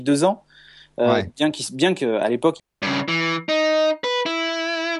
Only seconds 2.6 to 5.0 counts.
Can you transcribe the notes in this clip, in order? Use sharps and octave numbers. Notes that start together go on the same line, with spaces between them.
G2 C#3
E3
D#4
B4
E4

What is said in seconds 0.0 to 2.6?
deux ans. Euh, Ouais. Bien qu'à l'époque,